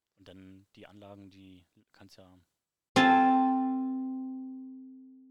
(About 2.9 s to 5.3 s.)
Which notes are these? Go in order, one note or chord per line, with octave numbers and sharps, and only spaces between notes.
C4 F4 A4 G#5 A5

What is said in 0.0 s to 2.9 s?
Und dann die Anlagen, die kannst ja